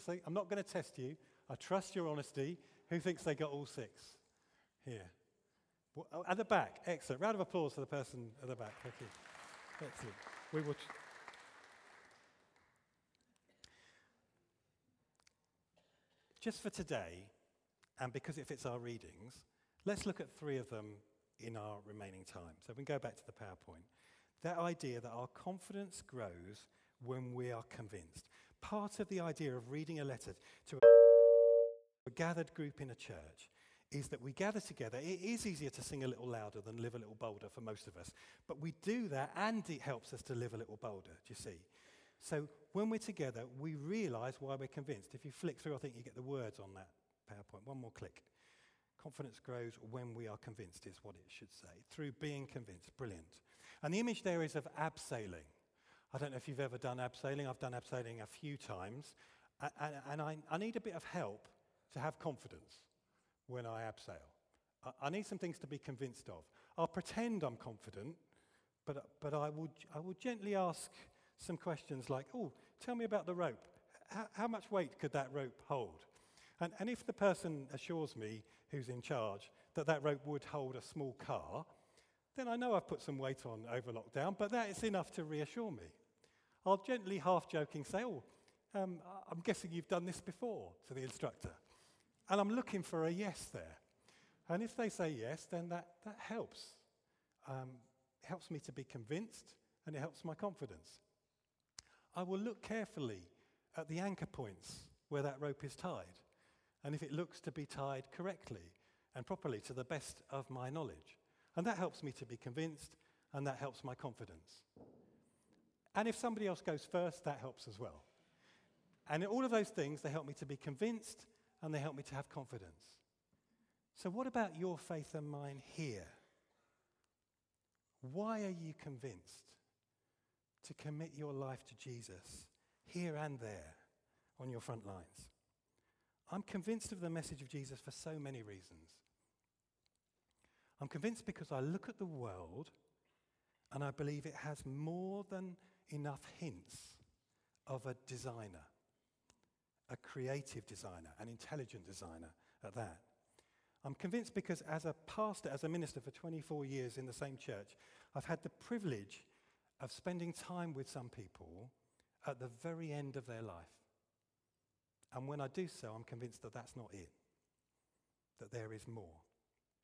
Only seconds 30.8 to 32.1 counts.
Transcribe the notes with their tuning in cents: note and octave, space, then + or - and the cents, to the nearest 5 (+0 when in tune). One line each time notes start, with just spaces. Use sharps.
A#4 +0 D5 -25